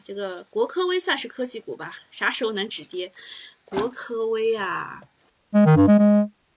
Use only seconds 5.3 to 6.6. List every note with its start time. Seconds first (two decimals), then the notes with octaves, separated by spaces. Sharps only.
5.55 G#3
5.66 D#3
5.77 G2
5.88 G#3
5.99 G#3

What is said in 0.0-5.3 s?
这个国科微算是科技股吧？啥时候能止跌？国科微啊，